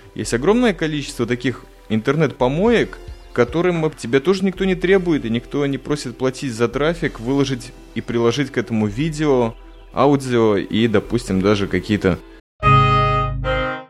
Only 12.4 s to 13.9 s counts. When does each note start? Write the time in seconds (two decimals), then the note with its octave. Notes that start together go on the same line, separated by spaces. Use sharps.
12.62 G#1 C3 G#3 C4 D#5
13.44 D#3 C4